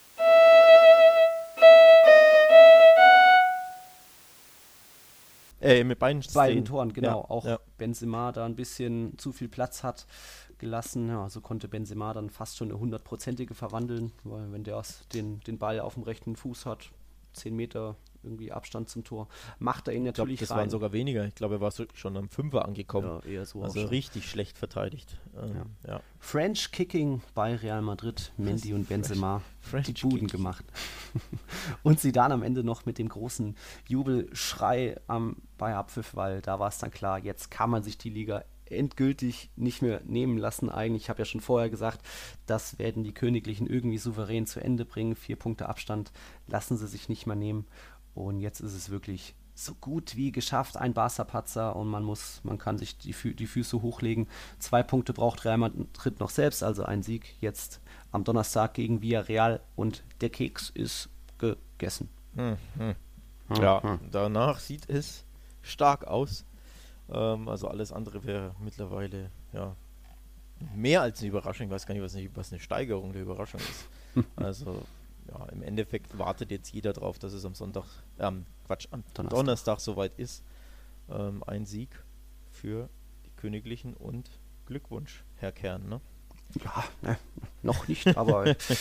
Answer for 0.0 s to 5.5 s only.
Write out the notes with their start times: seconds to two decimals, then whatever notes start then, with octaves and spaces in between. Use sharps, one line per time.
0.22 E5
1.59 E5
2.05 D#5
2.51 E5
2.98 F#5